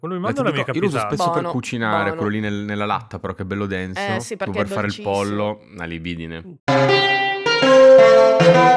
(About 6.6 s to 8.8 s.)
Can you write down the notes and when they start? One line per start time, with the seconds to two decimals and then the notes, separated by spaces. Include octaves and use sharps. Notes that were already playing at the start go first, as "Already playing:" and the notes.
6.68 C3
6.89 G4
7.46 A#4
7.62 C4
7.98 A3
8.40 E3
8.54 B3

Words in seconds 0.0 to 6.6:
Quello di mandorla mi è cocco- Io lo uso capitato. spesso per Buono, cucinare, buono. quello lì nel- nella latta, però che è bello denso. Eh, sì, tu per fare il pollo, una libidine.